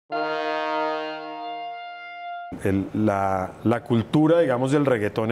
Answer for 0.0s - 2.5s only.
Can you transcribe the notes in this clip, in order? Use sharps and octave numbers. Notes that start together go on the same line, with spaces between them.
D#3 F5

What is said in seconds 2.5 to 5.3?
la, la, cultura, digamos, del reggaetón